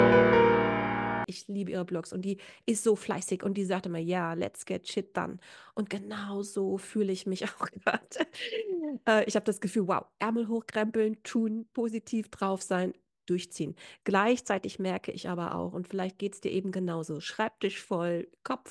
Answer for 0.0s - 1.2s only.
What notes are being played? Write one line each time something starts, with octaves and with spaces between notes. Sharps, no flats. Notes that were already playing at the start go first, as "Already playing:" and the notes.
Already playing: A#1 A#2 G3 B4
B4
A#4